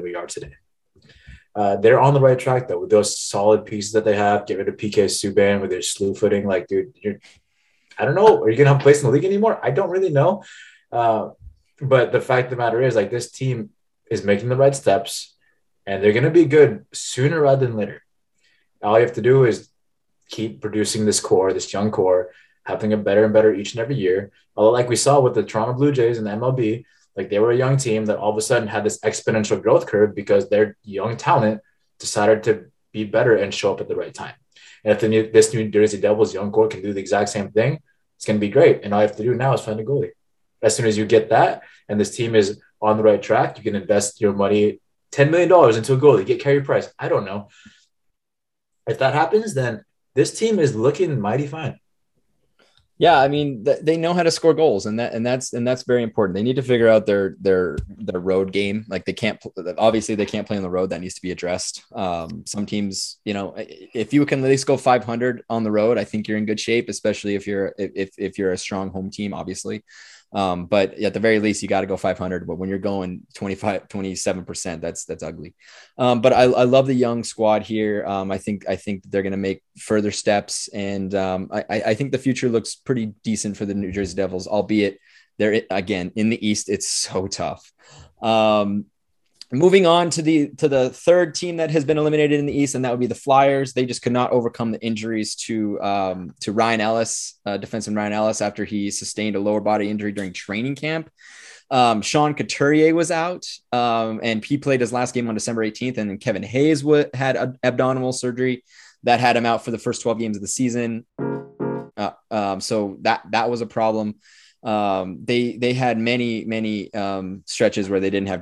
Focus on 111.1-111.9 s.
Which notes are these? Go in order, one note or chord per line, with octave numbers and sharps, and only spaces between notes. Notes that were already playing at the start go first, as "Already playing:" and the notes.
C#2 C#3 F3 A#3
C#2 C#3 F3 A#3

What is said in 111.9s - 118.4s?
Uh, um, so that that was a problem. Um, they they had many many um, stretches where they didn't have